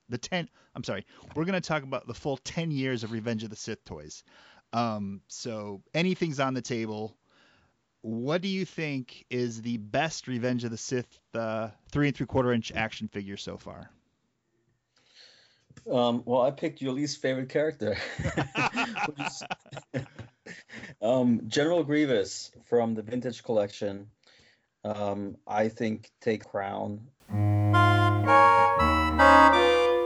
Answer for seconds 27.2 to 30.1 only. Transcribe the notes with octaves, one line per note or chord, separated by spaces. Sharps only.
G#2
F4 F5 C6
A#4 C#5 G#5
D#2 B5 E6
C#4 D#4 C5 B5
F4 B4 D6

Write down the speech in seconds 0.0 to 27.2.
The ten. I'm sorry. We're gonna talk about the full ten years of Revenge of the Sith toys. Um, so anything's on the table. What do you think is the best Revenge of the Sith uh, three and three quarter inch action figure so far? Um, well, I picked your least favorite character. um, General Grievous from the Vintage Collection. Um, I think take crown.